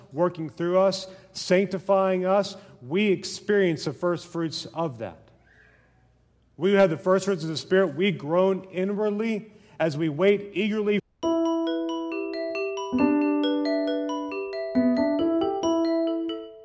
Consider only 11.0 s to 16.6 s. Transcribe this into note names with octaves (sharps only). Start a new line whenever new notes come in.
E4 B5
B5
B4
B5
G4
E5
G4
B5
B3
D4 G4
G4
B4
E5
B4
B5
G4
E5
B3 E5
D4 E5
E4 A4
G4 A4
E4 B5
E5
A4
A4